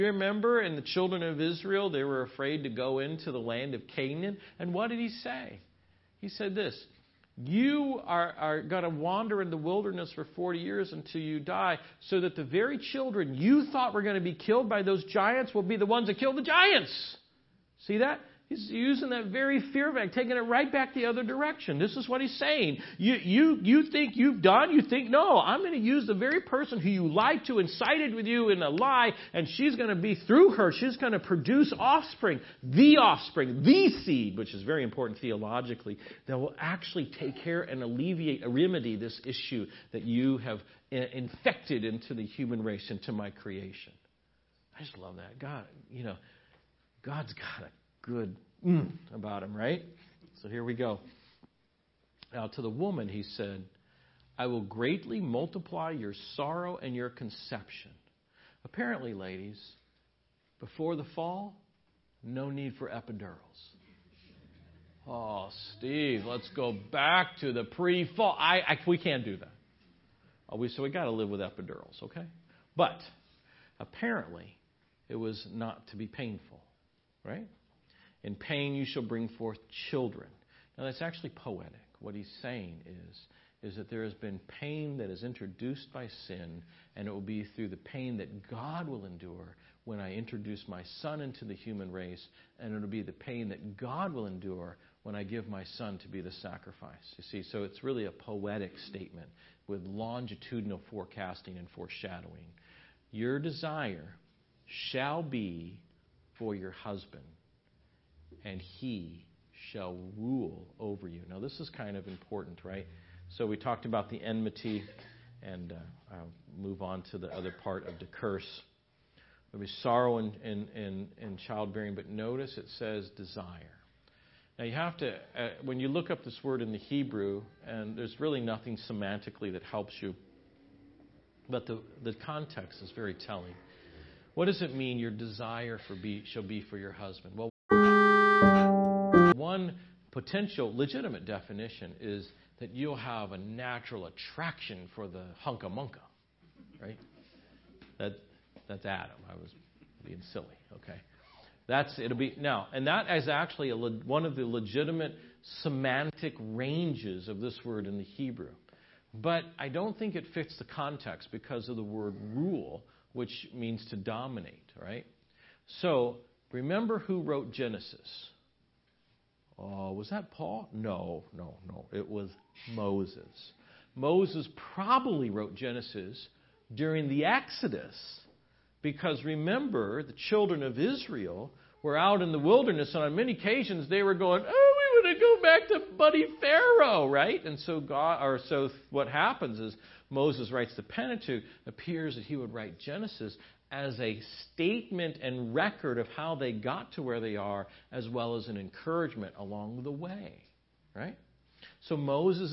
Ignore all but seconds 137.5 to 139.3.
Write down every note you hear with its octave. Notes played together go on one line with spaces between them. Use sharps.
G#3 G4
G3
F3 G4